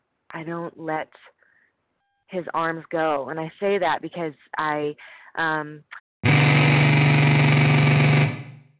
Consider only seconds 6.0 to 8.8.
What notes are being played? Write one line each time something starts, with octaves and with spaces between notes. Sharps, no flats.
B2 D3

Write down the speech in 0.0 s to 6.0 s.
I don't let His arms go, and I say that because I um,